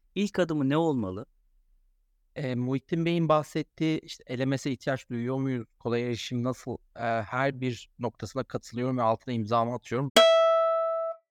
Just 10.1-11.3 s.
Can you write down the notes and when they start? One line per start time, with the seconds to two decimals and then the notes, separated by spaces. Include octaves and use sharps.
10.16 E5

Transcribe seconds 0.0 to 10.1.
ilk adımı ne olmalı? Eee, Muhittin Bey'in bahsettiği, işte, LMS'e ihtiyaç duyuyor muyuz, kolay erişim nasıl, eee, her bir noktasına katılıyorum ve altına imzamı atıyorum.